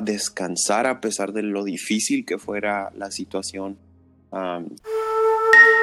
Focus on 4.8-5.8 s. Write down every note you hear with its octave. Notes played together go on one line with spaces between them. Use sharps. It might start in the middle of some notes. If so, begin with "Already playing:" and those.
A4
A#6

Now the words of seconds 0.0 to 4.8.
descansara a pesar de lo difícil que fuera la situación. Um,